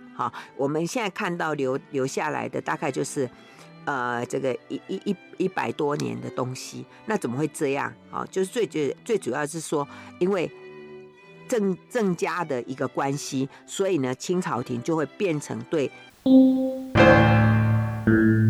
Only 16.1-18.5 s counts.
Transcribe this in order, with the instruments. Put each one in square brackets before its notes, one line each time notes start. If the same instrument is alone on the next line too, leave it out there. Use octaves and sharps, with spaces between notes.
[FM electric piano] C4
[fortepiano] A1 D2 C5 [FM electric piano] A2
[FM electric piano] A2